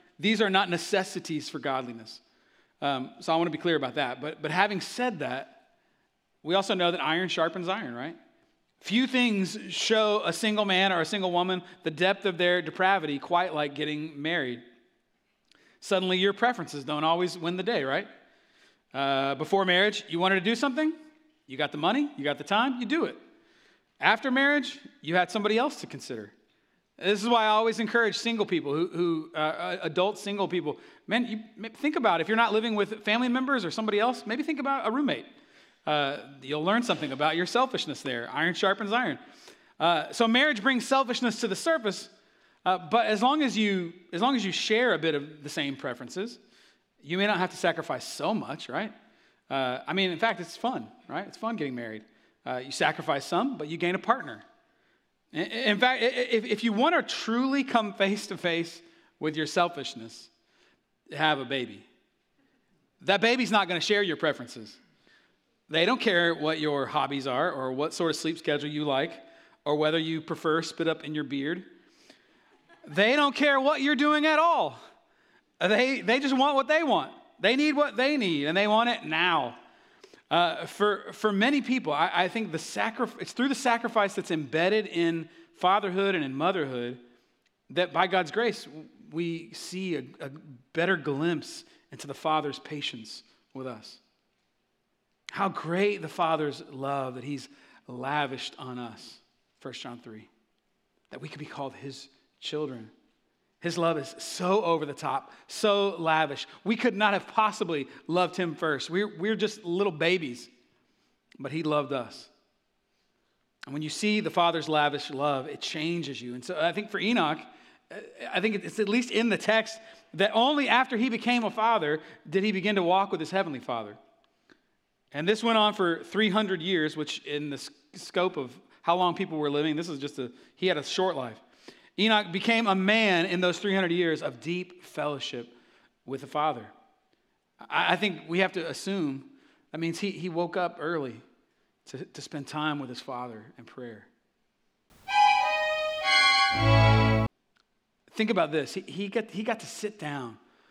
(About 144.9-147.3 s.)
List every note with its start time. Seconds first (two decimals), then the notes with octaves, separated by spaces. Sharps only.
145.08 G5 G#5 B5
145.42 D#5
146.03 G5 C#6 F#6 G#6 C7 C#7
146.54 A1 A2 C#4 E4 C#6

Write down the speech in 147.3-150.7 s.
Think about this. He, he, got, he got to sit down